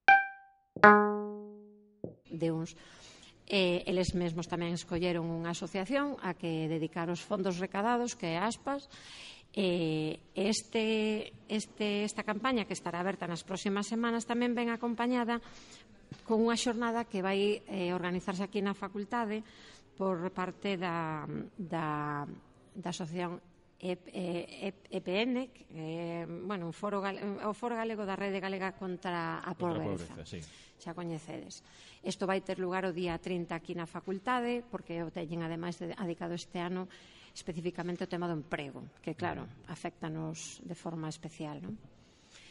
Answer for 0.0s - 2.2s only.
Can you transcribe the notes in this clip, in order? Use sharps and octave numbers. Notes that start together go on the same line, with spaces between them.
G5
G#3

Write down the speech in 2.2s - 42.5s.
de uns E eles mesmos tamén escolleron unha asociación a que dedicar os fondos recadados, que é ASPAS, Eh, este, este, esta campaña que estará aberta nas próximas semanas tamén ven acompañada con unha xornada que vai eh, organizarse aquí na facultade por parte da, da, da Asociación EPN, eh, bueno, un foro, o Foro Galego da Rede Galega contra a Pobreza. Contra a pobreza sí. Xa coñecedes. Isto vai ter lugar o día 30 aquí na facultade, porque o teñen ademais dedicado este ano especificamente o tema do emprego, que claro, mm. afectanos de forma especial, non?